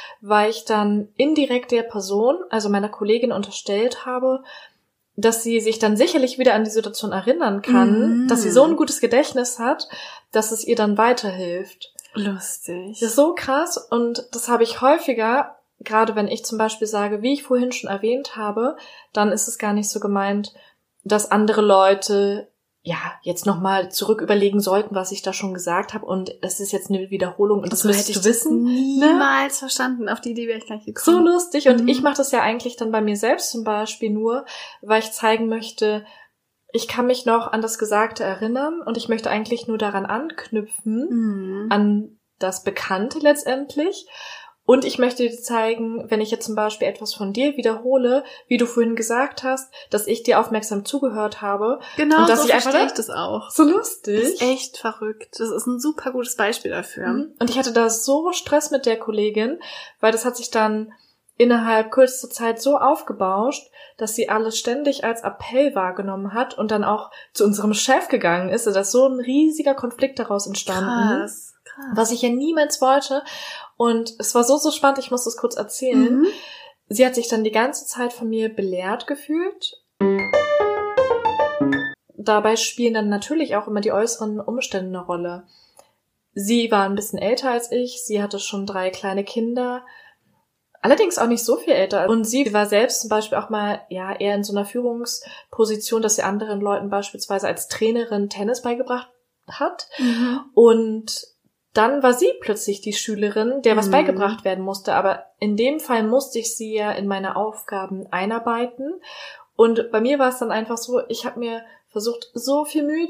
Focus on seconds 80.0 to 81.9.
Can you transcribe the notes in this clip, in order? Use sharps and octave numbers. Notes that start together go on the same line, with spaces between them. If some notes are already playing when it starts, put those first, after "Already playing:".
G3
C7
D5
G#4
G#4
C5
A#4
A5
D5
C#3
A6